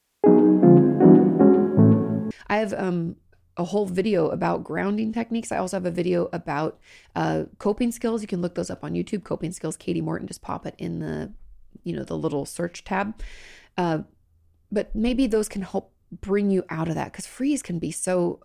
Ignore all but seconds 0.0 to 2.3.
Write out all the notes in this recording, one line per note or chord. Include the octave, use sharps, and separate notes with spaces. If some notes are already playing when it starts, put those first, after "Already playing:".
F#3 B3 D#4 G#4
D3 F3 G#3 C4 F4
E3 G3 B3 D4 F#4
G#3 C#4 F#4
A2 E3 A3 C#4